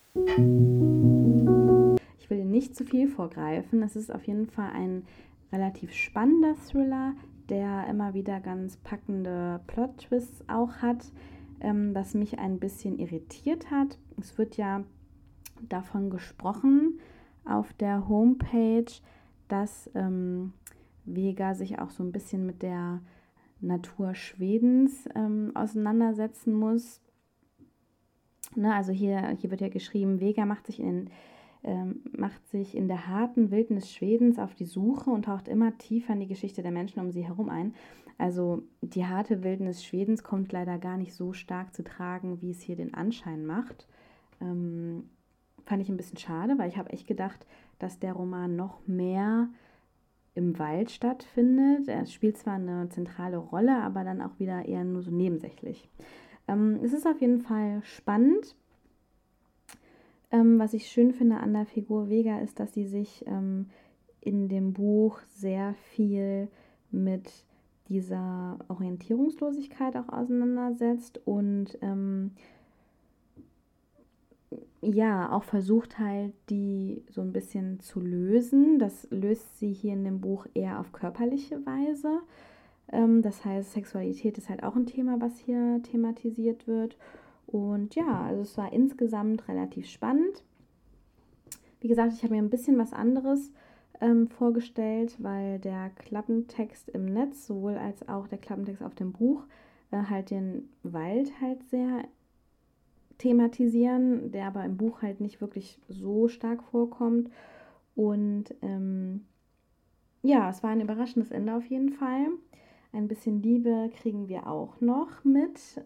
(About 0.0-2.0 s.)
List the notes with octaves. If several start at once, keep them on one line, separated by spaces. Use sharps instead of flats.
F#4
B2
B2
D#4
B2
A#3
F#4
F#4